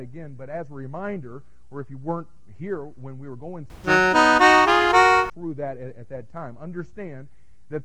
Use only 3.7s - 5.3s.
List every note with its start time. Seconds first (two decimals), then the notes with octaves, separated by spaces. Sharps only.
3.87 D#3 F#3
4.13 B3 D#4
4.40 D#4 F#4
4.66 F4 G#4
4.93 F#4 A#4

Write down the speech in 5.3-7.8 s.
through that at, at that time, understand that